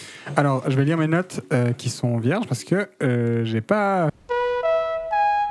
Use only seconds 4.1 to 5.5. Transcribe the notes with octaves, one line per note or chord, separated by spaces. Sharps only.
B4
E5
G#5